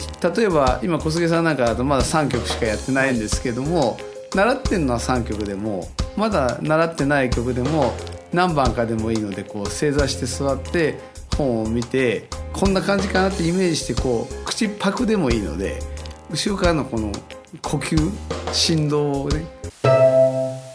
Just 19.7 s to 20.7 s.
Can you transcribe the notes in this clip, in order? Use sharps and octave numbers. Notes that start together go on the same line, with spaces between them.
C3 E5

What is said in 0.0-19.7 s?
例えば今小菅さんなんかだとまだ3曲しかやってないんですけども 習ってるのは3曲でもまだ習ってない曲でも 何番かでもいいのでこう正座して座って本を見てこんな感じかなってイメージしてこう口パクでもいいので後ろからのこの呼吸振動をね